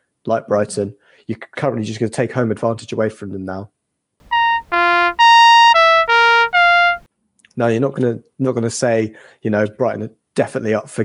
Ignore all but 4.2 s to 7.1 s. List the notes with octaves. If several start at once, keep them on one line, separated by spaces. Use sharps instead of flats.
A#5
F4
A#5
E5
A#4
F5